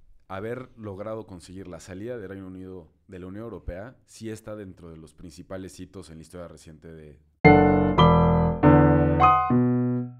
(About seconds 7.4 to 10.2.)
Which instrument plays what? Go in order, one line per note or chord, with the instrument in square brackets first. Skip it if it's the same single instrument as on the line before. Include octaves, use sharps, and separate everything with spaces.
[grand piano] F#1 D4 A4 F#5 C7
E1 B5 D6 G7
E2 D3
F#5 C6 D#6
B2